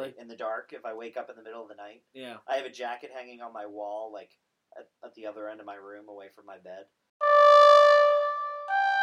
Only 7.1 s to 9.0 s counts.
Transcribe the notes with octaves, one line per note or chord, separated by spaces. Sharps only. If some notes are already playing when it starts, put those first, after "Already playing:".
D5
G5